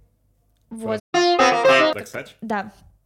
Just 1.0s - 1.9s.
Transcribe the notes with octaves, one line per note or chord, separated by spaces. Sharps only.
F4
B3 C4 G#4
A#3
C3 C5
D#4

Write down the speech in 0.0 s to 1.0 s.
Вот.